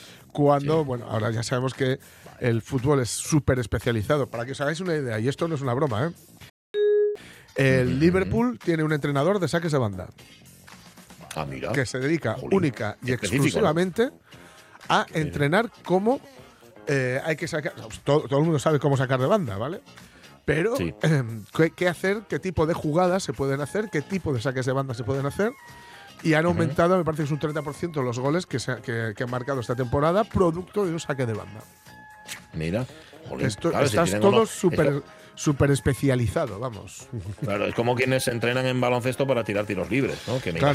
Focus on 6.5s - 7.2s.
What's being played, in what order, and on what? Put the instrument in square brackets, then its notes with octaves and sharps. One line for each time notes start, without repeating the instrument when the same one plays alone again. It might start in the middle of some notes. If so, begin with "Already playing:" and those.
[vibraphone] G#4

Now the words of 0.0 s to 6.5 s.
Cuando, bueno, ahora ya sabemos que el fútbol es súper especializado. Para que os hagáis una idea, y esto no es una broma, ¿eh?